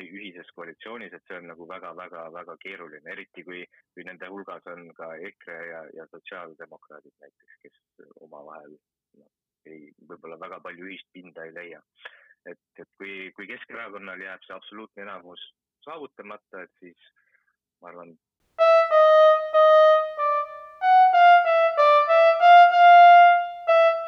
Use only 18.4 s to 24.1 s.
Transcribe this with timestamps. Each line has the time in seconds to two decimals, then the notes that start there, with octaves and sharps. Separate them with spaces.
18.59 E5
18.92 D#5
19.55 D#5
20.18 D5
20.82 F#5
21.14 F5
21.45 E5
21.77 D5
22.08 E5
22.41 F5
22.73 F5
23.68 E5